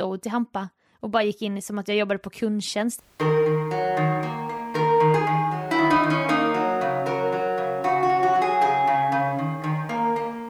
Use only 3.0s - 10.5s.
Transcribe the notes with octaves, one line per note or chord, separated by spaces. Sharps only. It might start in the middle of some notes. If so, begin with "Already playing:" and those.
D#3 A#4
D#3
F#3
D#3
A#3
A#3
D#3 A#4
D#3
G#4
D#3
F#3
E4
D#3
D#4
D#3
C#4
A#3 D#4
F#3
C#3
F#3 A#4
F#3
C#3
C#3 F#4
F#4
F#3
F#4
F#3
G#4
C#3 G#4
C#3
C#3
D#3
D#3
A#3
A#3